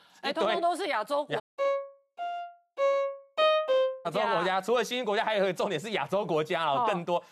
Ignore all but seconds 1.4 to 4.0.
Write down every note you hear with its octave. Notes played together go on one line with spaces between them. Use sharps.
C#5
F5
C#5
D#5
C5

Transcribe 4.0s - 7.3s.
亚洲国家，除了新兴国家，还有一个重点是亚洲国家哦哦，更多。